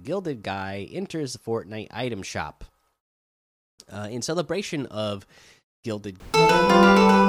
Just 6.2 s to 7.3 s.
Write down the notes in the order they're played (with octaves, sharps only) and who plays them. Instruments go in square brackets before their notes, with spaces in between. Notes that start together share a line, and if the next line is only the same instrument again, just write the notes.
[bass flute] E3 [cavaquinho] A4
[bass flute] F3 [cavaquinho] B4
[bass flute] G3
[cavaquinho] F4
G4
A4
B4